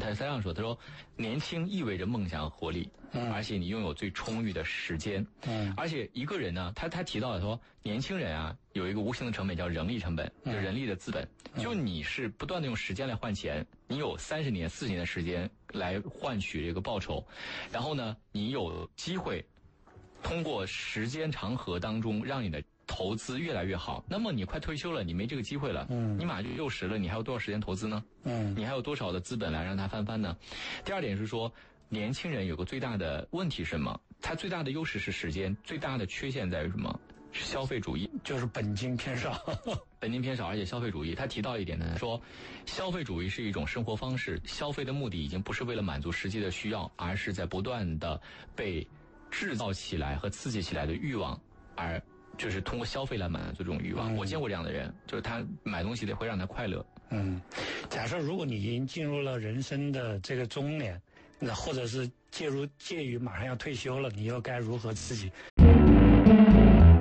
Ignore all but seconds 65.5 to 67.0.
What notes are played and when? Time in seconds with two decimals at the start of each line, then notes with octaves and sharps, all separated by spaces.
65.59 G1 E2 A#3 B3
65.71 D2
65.87 A1 G2
66.26 G#3 A3
66.50 A1 G3 A3
66.80 E2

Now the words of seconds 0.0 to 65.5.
他是这样说：他说，年轻意味着梦想和活力，嗯，而且你拥有最充裕的时间，嗯，而且一个人呢，他他提到了说，年轻人啊，有一个无形的成本叫人力成本，就人力的资本，就你是不断的用时间来换钱，你有三十年、四十年的时间来换取这个报酬，然后呢，你有机会通过时间长河当中让你的。投资越来越好，那么你快退休了，你没这个机会了。嗯，你马上就六十了，你还有多少时间投资呢？嗯，你还有多少的资本来让它翻番呢？第二点是说，年轻人有个最大的问题是什么？他最大的优势是时间，最大的缺陷在于什么？是消费主义，就是本金偏少，本金偏少，而且消费主义。他提到一点呢，说消费主义是一种生活方式，消费的目的已经不是为了满足实际的需要，而是在不断的被制造起来和刺激起来的欲望而。就是通过消费来满足这种欲望。我见过这样的人，就是他买东西得会让他快乐。嗯，假设如果你已经进入了人生的这个中年，那或者是介入介于马上要退休了，你又该如何自己